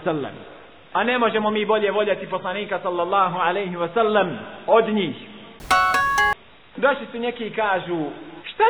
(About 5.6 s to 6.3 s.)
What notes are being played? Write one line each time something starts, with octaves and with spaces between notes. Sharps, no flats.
C#5 E5 F#5
C#5
G#4